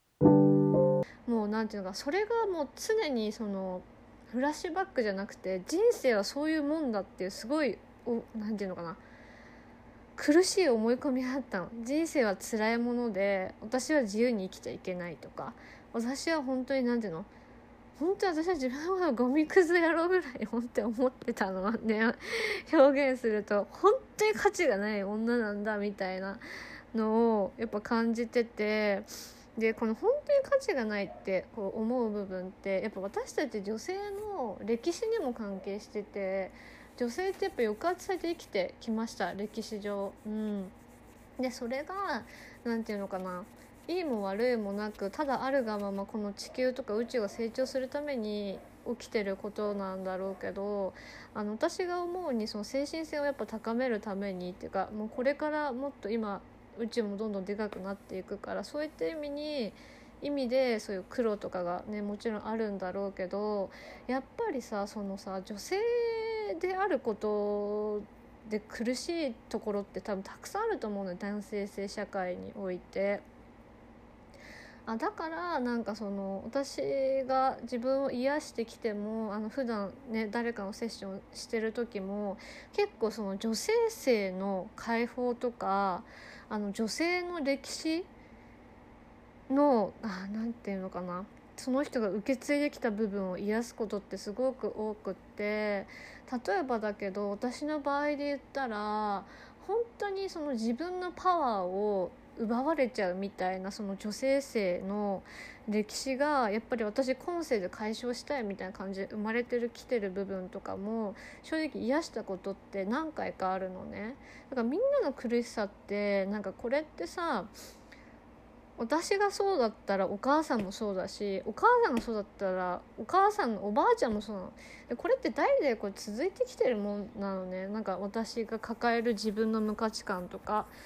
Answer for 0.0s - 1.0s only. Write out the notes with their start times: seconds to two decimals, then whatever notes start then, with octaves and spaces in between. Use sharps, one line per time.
0.21 D3 G3 D4 G4 B4
0.74 C5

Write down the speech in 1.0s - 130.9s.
もうなんていうかそれがもう常にそのフラッシュバックじゃなくて人生はそういうもんだっていうすごいおなんていうのかな苦しい思い込みがあったの。人生は辛いもので私は自由に生きちゃいけないとか。私は本当になんていうの？本当私は自分のゴミくずやろうぐらい本当に思ってたのはね表現すると本当に価値がない女なんだみたいなのをやっぱ感じててでこの本当に価値がないってこう思う部分ってやっぱ私たち女性の歴史にも関係してて女性ってやっぱ抑圧されて生きてきました歴史上。うん、でそれが何て言うのかないいも悪いもなくただあるがままこの地球とか宇宙が成長するために起きてることなんだろうけどあの私が思うにその精神性をやっぱ高めるためにっていうかもうこれからもっと今宇宙もどんどんでかくなっていくからそういった意味に意味でそういう黒とかがねもちろんあるんだろうけどやっぱりさそのさ女性であることで苦しいところって多分たくさんあると思うのよ男性性社会において。あだからなんかその私が自分を癒してきてもあの普段ね誰かのセッションしてる時も結構その女性性の解放とかあの女性の歴史のあなんていうのかなその人が受け継いできた部分を癒すことってすごく多くって例えばだけど私の場合で言ったら本当にその自分のパワーを奪われちゃうみたいなその女性性の歴史がやっぱり私今世で解消したいみたいな感じで生まれてる来てる部分とかも正直癒したことって何回かあるのね。だからみんなの苦しさってなんかこれってさ私がそうだったらお母さんもそうだしお母さんがそうだったらお母さんのおばあちゃんもそうなの。これって代々これ続いてきてるもんなのね。なんか私が抱える自分の無価値観とか。